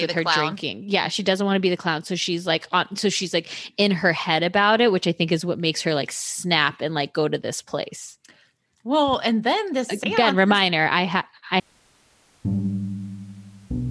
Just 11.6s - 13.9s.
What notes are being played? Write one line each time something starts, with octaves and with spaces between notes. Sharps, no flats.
G#2 F#3 G3 D4
B1 B3 D4